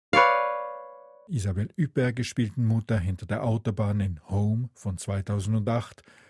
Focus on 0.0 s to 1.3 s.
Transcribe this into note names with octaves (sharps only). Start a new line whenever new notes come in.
B4 C#5 D5 F5